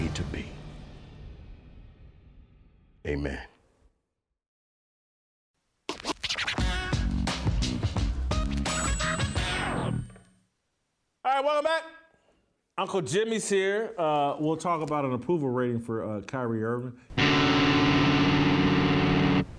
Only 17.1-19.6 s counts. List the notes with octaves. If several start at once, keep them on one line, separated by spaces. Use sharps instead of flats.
F#2 D3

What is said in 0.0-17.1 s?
me to be. Amen. All right, welcome back. Uncle Jimmy's here. Uh, we'll talk about an approval rating for uh, Kyrie Irving,